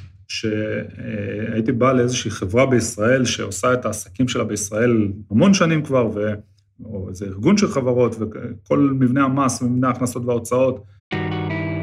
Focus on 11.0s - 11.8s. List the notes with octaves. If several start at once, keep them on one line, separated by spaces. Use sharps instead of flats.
G2 D#3 G3 F#4
F#4
E4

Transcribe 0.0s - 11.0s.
שהייתי בא לאיזושהי חברה בישראל שעושה את העסקים שלה בישראל המון שנים כבר, ו... או איזה ארגון של חברות, וכל מבנה המס ומבנה ההכנסות וההוצאות,